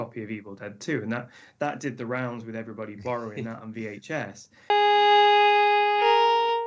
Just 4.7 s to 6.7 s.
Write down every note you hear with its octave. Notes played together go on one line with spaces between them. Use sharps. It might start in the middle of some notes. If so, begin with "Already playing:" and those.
Already playing: G#4
A#4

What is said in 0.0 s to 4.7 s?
copy of Evil Dead Two, and that that did the rounds with everybody borrowing that on VHS.